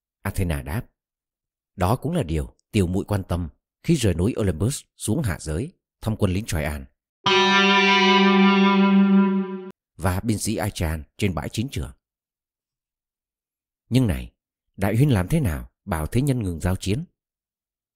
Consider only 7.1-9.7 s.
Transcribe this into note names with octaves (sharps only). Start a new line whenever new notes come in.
G3 F#4